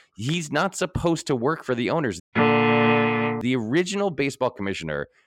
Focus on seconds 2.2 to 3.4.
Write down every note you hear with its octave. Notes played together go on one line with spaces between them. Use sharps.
A#2 D3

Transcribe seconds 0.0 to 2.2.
He's not supposed to work for the owners.